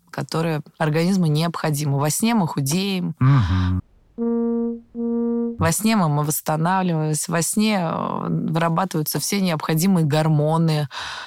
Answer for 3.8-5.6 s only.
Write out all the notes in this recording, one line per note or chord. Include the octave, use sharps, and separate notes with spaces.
A#3
A#3